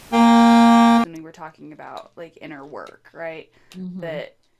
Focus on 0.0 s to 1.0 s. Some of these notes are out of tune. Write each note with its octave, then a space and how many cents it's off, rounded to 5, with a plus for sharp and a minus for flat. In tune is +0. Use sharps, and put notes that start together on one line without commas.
A#3 +0 G5 +25